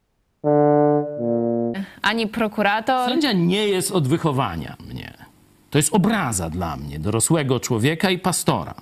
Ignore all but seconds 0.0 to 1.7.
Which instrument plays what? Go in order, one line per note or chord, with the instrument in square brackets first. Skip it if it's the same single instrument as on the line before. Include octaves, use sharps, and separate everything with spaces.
[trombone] D3
A#2